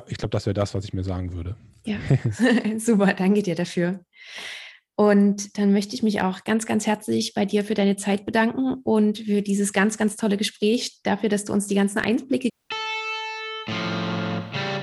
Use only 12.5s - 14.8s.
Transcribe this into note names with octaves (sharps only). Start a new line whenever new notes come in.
A4
A2 F3
C#3 G3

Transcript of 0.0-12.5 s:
ich glaube, das wäre das, was ich mir sagen würde. Ja, super, danke dir dafür. Und dann möchte ich mich auch ganz, ganz herzlich bei dir für deine Zeit bedanken und für dieses ganz, ganz tolle Gespräch, dafür, dass du uns die ganzen Einblicke